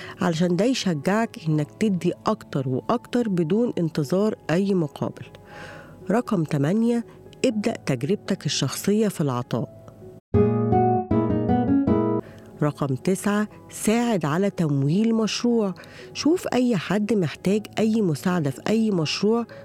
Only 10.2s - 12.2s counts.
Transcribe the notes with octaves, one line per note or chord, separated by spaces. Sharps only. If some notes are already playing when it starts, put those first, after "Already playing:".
A#2 G#3 G#4
F#4
A#2 G#3 E4
D#4
B3
C#4
A#2 G#3 E4